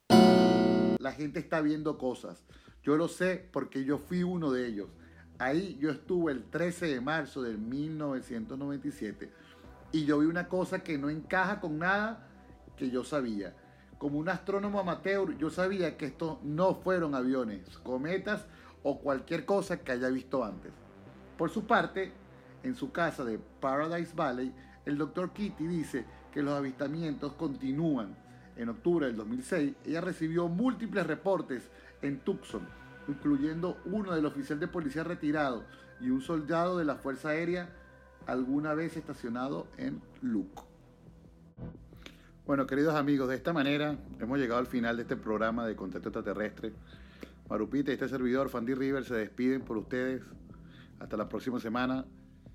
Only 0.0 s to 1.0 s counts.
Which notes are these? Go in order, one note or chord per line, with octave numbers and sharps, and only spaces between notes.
B1 A2 F4 F#5 B5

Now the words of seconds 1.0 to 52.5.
la gente está viendo cosas. Yo lo sé porque yo fui uno de ellos. Ahí yo estuve el 13 de marzo de 1997 y yo vi una cosa que no encaja con nada que yo sabía. Como un astrónomo amateur, yo sabía que estos no fueron aviones, cometas o cualquier cosa que haya visto antes. Por su parte, en su casa de Paradise Valley, el doctor Kitty dice que los avistamientos continúan. En octubre del 2006, ella recibió múltiples reportes en Tucson, incluyendo uno del oficial de policía retirado y un soldado de la Fuerza Aérea alguna vez estacionado en Luke. Bueno, queridos amigos, de esta manera hemos llegado al final de este programa de Contacto Extraterrestre. Marupita y este servidor, Fandy River, se despiden por ustedes. Hasta la próxima semana.